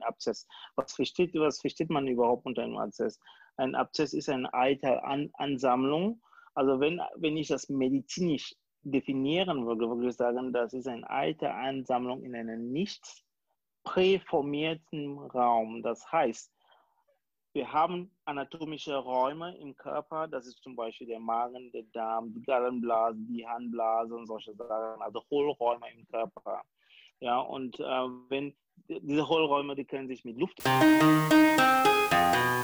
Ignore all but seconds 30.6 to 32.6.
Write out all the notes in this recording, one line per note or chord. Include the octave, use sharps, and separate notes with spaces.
C3
D#4
D#3
D#4
C4
G#4
F2
B2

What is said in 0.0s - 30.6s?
Abszess. Was versteht, was versteht man überhaupt unter einem Abszess? Ein Abszess ist eine Eiteransammlung. Also wenn, wenn ich das medizinisch definieren würde, würde ich sagen, das ist eine alte Ansammlung in einem nicht präformierten Raum. Das heißt, wir haben anatomische Räume im Körper, das ist zum Beispiel der Magen, der Darm, die Gallenblase, die Harnblase und solche Sachen, also Hohlräume im Körper. Ja, und äh, wenn diese Hohlräume, die können sich mit Luft